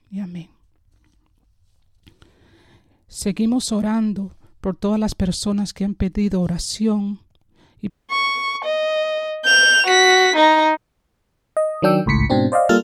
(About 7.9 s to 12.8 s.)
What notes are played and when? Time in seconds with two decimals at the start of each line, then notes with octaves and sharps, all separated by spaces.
8.11 C#6
8.65 D#5
9.45 G6 F7
9.87 F#4 B6
10.36 D#4 A#5
11.57 D#5
11.82 D#3 F#3 D4 G5 E6
12.06 G#1 C#2 A2 B6 C#7
12.30 G#2 B2 C4 D4
12.52 C5 D5 D#5 F5
12.69 G3 A#3 F4 A4 A5 F6